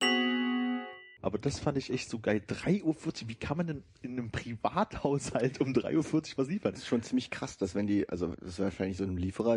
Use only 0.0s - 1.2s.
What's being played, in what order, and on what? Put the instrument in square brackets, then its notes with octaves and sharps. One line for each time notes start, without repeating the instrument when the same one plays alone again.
[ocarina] B3 [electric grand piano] C4 F#4 G#4 [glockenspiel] B6 F7 F#7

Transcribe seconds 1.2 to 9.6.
Aber das fand ich echt so geil. 3.40 Uhr, wie kann man denn in einem Privathaushalt um 3.40 Uhr was liefern? Das ist schon ziemlich krass, dass wenn die, also das ist wahrscheinlich so ein Lieferer,